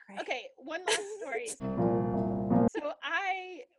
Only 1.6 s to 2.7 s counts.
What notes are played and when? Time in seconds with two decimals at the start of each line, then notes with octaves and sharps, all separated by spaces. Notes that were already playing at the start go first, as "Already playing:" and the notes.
Already playing: C2
1.77 A#2 F3 A#3 F4
2.14 C2
2.50 A#2 F3 A#3 F4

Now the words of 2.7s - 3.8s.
so I